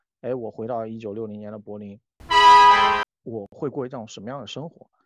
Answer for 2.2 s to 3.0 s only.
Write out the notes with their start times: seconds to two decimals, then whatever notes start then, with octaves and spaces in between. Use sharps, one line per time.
2.31 E4 G#4 B5
2.69 G#3 A3 C5 G5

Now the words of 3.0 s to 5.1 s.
我会过一种什么样的生活？